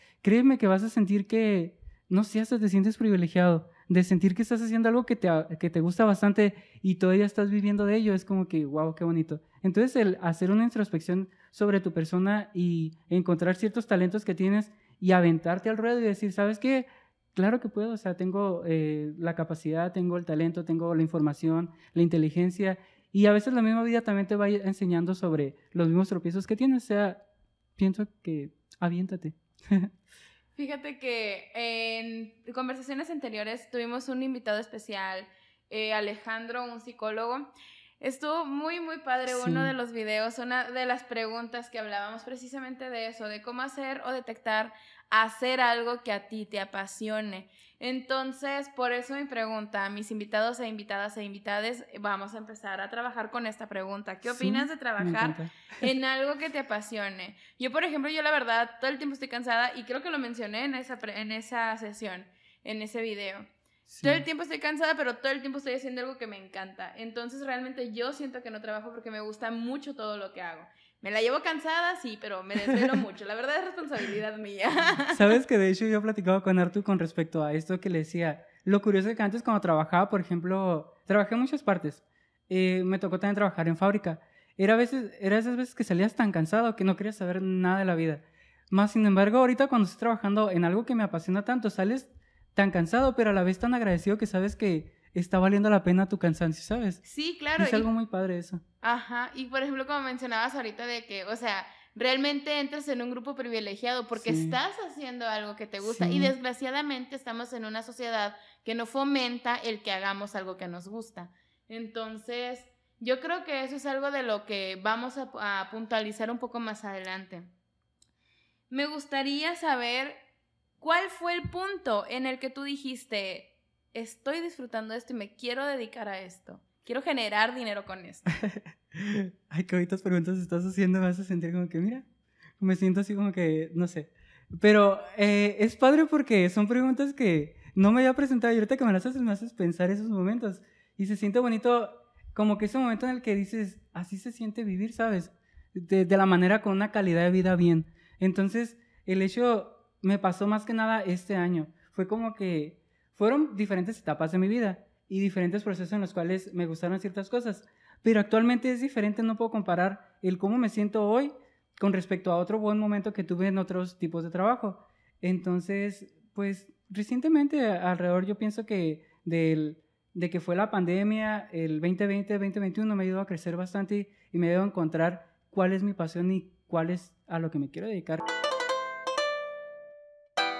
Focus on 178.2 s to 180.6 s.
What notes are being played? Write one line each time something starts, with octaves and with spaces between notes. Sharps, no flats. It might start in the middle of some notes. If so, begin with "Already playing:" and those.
Already playing: C3 E3 A3
B4
D5
C5
B4
C5
C5
D5
E3 G3 B3 G5